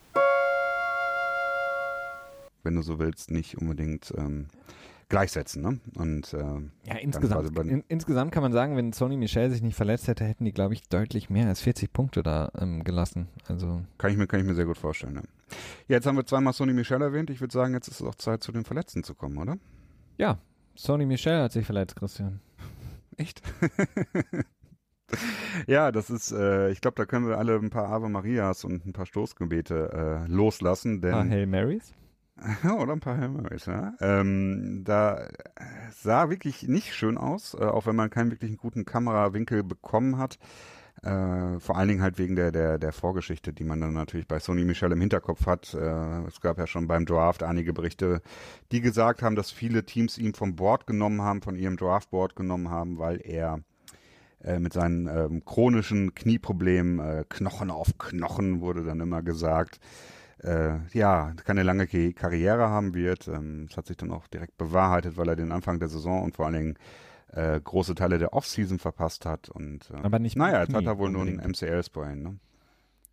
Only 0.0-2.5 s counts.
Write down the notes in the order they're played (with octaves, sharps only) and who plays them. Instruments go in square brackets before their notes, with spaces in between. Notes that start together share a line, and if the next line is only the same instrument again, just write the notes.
[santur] C#5 [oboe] F5